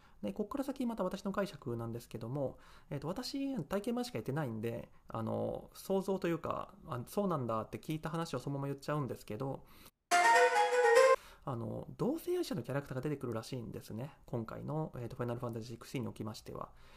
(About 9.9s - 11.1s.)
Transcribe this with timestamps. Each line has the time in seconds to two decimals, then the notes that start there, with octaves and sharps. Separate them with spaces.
10.11 F5
10.23 A#5
10.35 B4
10.55 G#5
10.72 B4
10.83 A#4
10.95 C5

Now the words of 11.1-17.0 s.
あの、同性愛者のキャラクターが出てくるらしいんですね。今回の、えっ、ー、と、ファイナルファンタジー16におきましては。